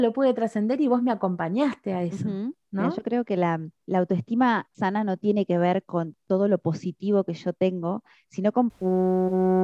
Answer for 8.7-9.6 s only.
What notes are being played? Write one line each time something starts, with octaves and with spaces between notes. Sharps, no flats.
F#3
F#3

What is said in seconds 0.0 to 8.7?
lo pude trascender y vos me acompañaste a eso. Yo creo que la, autoestima sana no tiene que ver con todo lo positivo que yo tengo, sino con